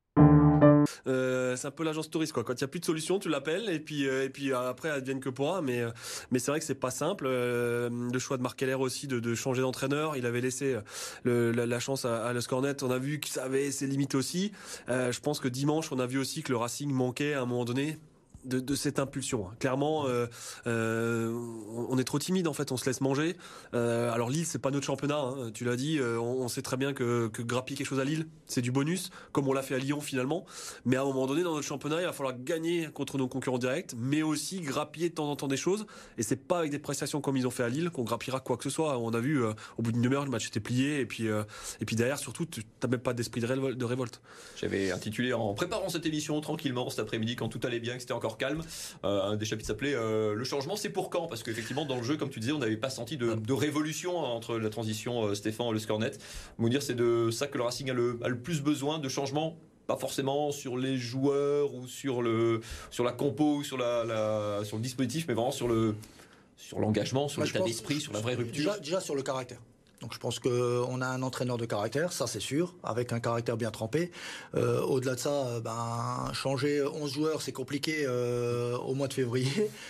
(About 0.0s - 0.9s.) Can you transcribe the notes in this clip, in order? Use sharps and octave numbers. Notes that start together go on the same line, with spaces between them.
D#2 D3
D3 D5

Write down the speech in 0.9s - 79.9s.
euh, c'est un peu l'agence touriste quoi. Quand il y a plus de solution, tu l'appelles et puis euh, et puis euh, après advienne que pourra. Mais mais c'est vrai que c'est pas simple. Le choix de Marc Keller aussi de, de changer d'entraîneur, il avait laissé le- la, la chance à, à Le Scornet. On a vu que ça avait ses limites aussi. Je pense que dimanche, on a vu aussi que le Racing manquait à un moment donné. De, cette impulsion. hein. Clairement, euh, euh, on est trop timide en fait, on se laisse manger. Euh, alors Lille, c'est pas notre championnat, hein, tu l'as dit. on, sait très bien que, que grappiller quelque chose à Lille, c'est du bonus, comme on l'a fait à Lyon finalement. Mais à un moment donné, dans notre championnat, il va falloir gagner contre nos concurrents directs, mais aussi grappiller de temps en temps des choses. Et c'est pas avec des prestations comme ils ont fait à Lille qu'on grappillera quoi que ce soit. On a vu au bout d'une demi-heure, le match était plié, et puis et puis derrière, surtout, t'as même pas d'esprit de, de révolte. J'avais intitulé en préparant cette émission tranquillement cet après-midi quand tout allait bien, que c'était encore calme. Euh, un des chapitres s'appelait euh, Le changement, c'est pour quand? Parce qu'effectivement, dans le jeu, comme tu disais, on n'avait pas senti de, de révolution entre la transition euh, Stéphane et le Scornet. Mounir, c'est de ça que le Racing a le, a le plus besoin de changement? Pas forcément sur les joueurs ou sur le sur la compo ou sur la, la- sur le dispositif mais vraiment sur le sur l'engagement sur l'état d'esprit sur la vraie rupture Déjà, déjà sur le caractère. Donc je pense qu'on a un entraîneur de caractère, ça c'est sûr, avec un caractère bien trempé. Euh, au-delà de ça, ben, changer 11 joueurs, c'est compliqué au mois de février.